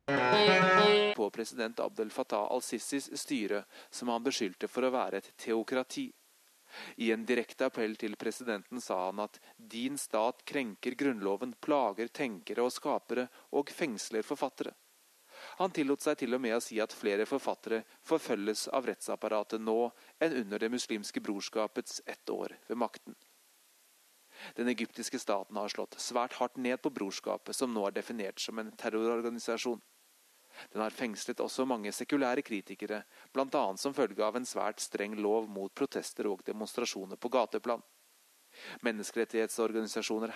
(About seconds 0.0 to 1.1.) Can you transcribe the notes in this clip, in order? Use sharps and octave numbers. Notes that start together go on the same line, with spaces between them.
C#3
B2
G#3
F#3
F#3
G#3